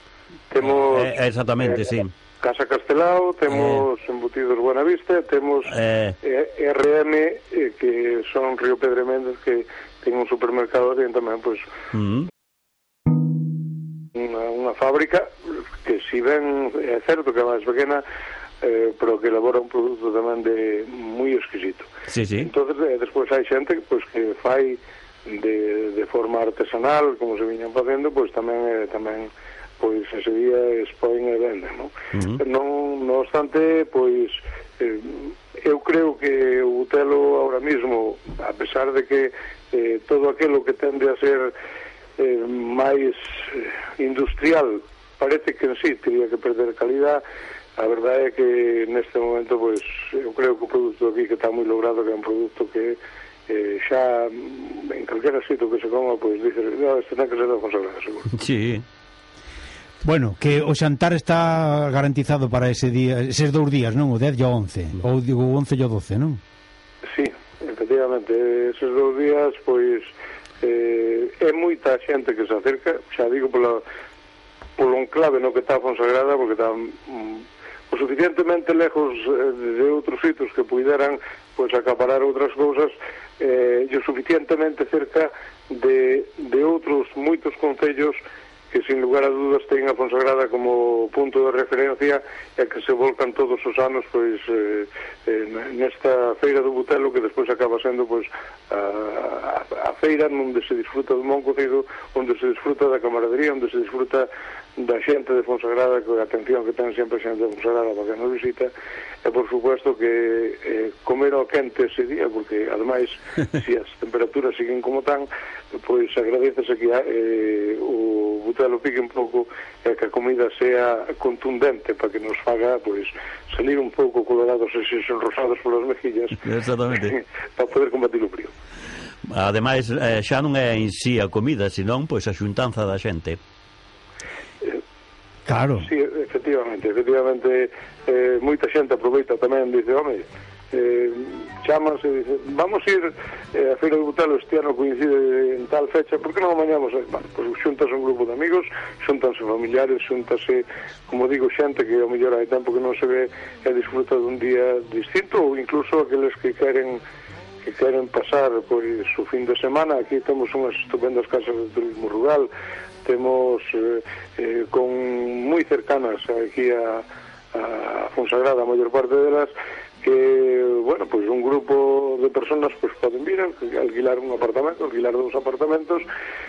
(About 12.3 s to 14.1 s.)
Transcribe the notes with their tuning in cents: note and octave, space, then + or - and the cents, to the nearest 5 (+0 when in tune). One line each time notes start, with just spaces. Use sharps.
D#3 +25 B3 +0 D4 +30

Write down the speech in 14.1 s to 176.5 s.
unha, unha fábrica que si ben é certo que é máis pequena, eh, pero que elabora un produto tamén de moi exquisito. Sí, sí. Entón, eh, despois hai xente pois, pues, que fai de, de forma artesanal, como se viñan facendo, pois pues, tamén eh, tamén pois ese día expoen e venden, non? Uh eh, -huh. non, non obstante, pois eh, eu creo que o Butelo ahora mismo, a pesar de que eh, todo aquilo que tende a ser eh, máis eh, industrial parece que en sí teria que perder calidad a verdade é que neste momento pois, eu creo que o produto aquí que está moi logrado que é un produto que eh, xa en calquera sitio que se coma pois dices, no, este ten que ser da consagrada seguro. Sí, Bueno, que o xantar está garantizado para ese día, eses dous días, non? O 10 e o 11, ou digo o 11 e o 12, non? Sí, efectivamente, eses dous días, pois, eh, é moita xente que se acerca, xa digo, pola, polo enclave no que está a Fonsagrada, porque está mm, o suficientemente lejos eh, de outros sitos que puideran pois, acaparar outras cousas, eh, e o suficientemente cerca de, de outros moitos concellos que sin lugar a dudas ten a Fonsagrada como punto de referencia e que se volcan todos os anos pois eh, eh nesta feira do Butelo que despois acaba sendo pois a, a, a feira onde se disfruta do Moncocedo, onde se disfruta da camaradería, onde se disfruta da xente de Fonsagrada, que a atención que ten sempre xente de Fonsagrada para que nos visita, e por suposto que eh, comer ao quente ese día, porque ademais, se as temperaturas siguen como tan, pois agradecese que eh, o butelo pique un pouco e que a comida sea contundente para que nos faga pois salir un pouco colorados e son rosados polas mejillas Exactamente. para poder combatir o frío. Ademais, eh, xa non é en sí a comida, senón pois a xuntanza da xente. Claro. Sí, efectivamente, efectivamente eh, moita xente aproveita tamén dice, home, eh, chamas e dice, vamos ir eh, a Feira do Butelo este ano coincide en tal fecha, por que non amañamos? Eh, bueno, pois pues, xuntas un grupo de amigos, xuntanse familiares, xuntase, como digo, xente que ao mellor hai tempo que non se ve e disfruta dun día distinto ou incluso aqueles que queren que queren pasar pois o fin de semana. Aquí temos unhas estupendas casas de turismo rural. Temos eh, eh, con moi cercanas aquí a, a Fonsagrada a maior parte delas que, bueno, pois un grupo de personas pois poden vir alquilar un apartamento, alquilar dous apartamentos